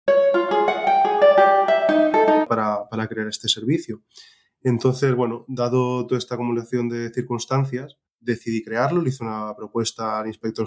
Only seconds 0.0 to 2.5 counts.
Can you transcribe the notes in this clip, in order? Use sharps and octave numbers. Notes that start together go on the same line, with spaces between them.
C#5
F4
G#4
F#5
G5
G#4
D5
G4
E5
D#4
A4
D#4